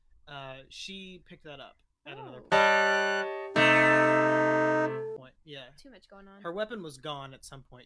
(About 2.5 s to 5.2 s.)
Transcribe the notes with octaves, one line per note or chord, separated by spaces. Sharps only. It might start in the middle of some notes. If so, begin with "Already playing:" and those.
G3 C#5 D#5 A5 F#6
C3 A3 D#4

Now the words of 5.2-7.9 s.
point. Yeah, Too much going on. her weapon was gone at some point.